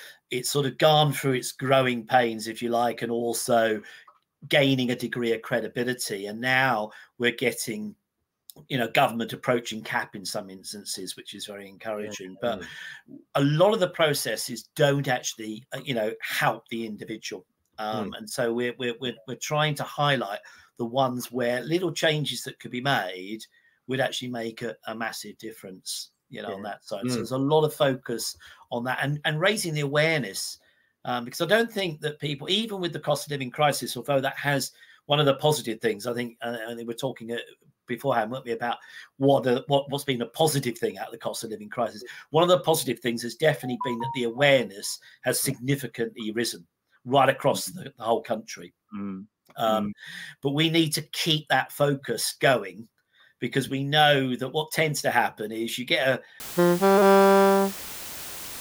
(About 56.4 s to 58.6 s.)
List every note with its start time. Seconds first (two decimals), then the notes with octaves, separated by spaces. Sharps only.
56.58 F3
56.81 G3
56.98 G#3
57.02 G3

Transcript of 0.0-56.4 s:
it's sort of gone through its growing pains, if you like, and also gaining a degree of credibility. And now we're getting you know government approaching CAP in some instances which is very encouraging yeah. but a lot of the processes don't actually uh, you know help the individual um, mm. and so we're, we're we're we're trying to highlight the ones where little changes that could be made would actually make a, a massive difference you know yeah. on that side mm. so there's a lot of focus on that and and raising the awareness um, because i don't think that people even with the cost of living crisis although that has one of the positive things I think, uh, and we're talking uh, beforehand, weren't we, about what the what what's been a positive thing out of the cost of living crisis. One of the positive things has definitely been that the awareness has significantly risen right across the, the whole country. Mm. Um, mm. But we need to keep that focus going because we know that what tends to happen is you get a